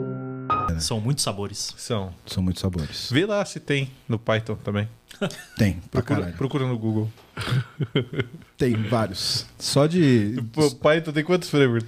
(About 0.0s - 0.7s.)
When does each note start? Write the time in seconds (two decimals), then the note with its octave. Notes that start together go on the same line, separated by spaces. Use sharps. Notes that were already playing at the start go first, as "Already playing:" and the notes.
Already playing: C3 G3
0.50 D#6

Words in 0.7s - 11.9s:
É, né? São muitos sabores. São. são muitos sabores. Vê lá se tem no Python também. Tem, Procura, procura no Google. Tem vários. Só de. Pô, Python tem quantos frameworks?